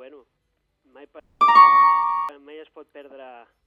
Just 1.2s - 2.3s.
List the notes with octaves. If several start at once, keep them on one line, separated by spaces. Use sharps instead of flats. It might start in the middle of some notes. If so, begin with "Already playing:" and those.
D6
A#5
C#6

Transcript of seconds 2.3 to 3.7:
mai es pot perdre